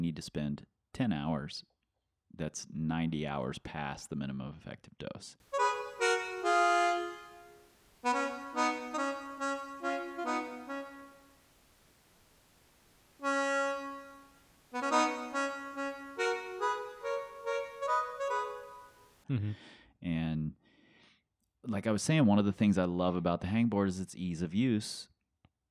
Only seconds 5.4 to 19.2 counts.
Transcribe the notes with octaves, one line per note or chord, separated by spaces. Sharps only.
C#5
G#4 B4
F#4 A#4
F4 G#4
B3
C#4
B3 D#4
D#4
C#4
C#4
C#4 F4
F4
B3 D#4
C#4
C#4
B3
C#4
B3 D#4
C#4
C#4
F#4 A#4
G#4 B4
A#4 C#5
A#4 C#5
C#5
B4 D#5
C#5
G#4 B4